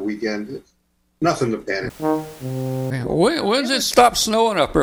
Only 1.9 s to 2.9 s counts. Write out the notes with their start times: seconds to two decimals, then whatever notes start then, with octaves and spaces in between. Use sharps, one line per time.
2.01 D#3
2.41 C3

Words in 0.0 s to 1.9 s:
weekend. It's nothing to panic.